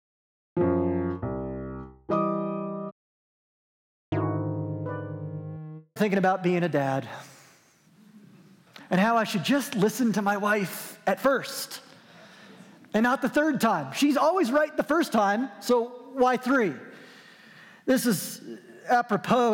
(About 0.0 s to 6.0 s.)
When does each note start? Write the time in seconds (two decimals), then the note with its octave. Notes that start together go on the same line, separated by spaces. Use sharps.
0.57 F#2 F3
1.22 C2
2.09 E3 G3 D#5 D6 D#6
4.12 G#2 D3 D#3 D#4 E4 F#4
4.86 B4 D5